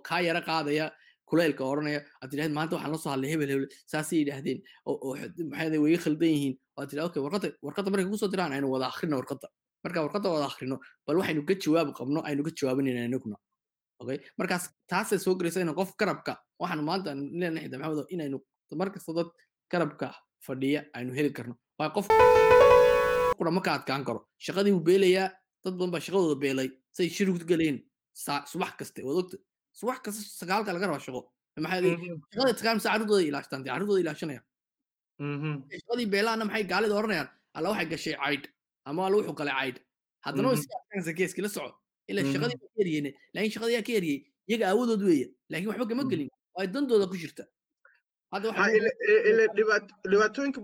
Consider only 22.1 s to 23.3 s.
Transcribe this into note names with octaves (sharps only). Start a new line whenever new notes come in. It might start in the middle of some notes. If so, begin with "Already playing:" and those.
Already playing: A4
B4
A4
B4
C#5
B4